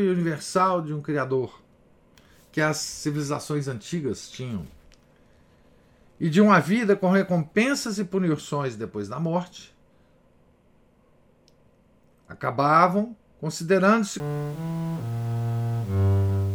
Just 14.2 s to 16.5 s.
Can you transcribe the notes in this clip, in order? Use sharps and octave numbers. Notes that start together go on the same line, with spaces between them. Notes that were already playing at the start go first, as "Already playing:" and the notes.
Already playing: D3
E3
A#2
G2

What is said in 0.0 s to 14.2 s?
e universal de um Criador que as civilizações antigas tinham. E de uma vida com recompensas e punições depois da morte. Acabavam considerando-se